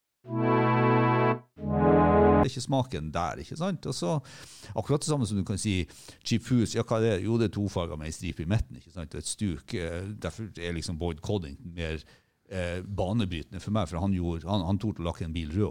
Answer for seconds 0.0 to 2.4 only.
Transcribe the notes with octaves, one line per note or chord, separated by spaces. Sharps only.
B2 A3 E4
E2 D3 G#3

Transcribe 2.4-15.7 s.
er ikke smaken der. ikke sant? Og så, Akkurat det samme som du kan si Cheap Foods. Ja, hva er det? Jo, det er tofarga med ei stripe i midten. ikke sant? Og et stuk. eh, Derfor er liksom Boyd Coddington mer eh, banebrytende for meg, for han, gjorde, han, han torde å lakke en bil rød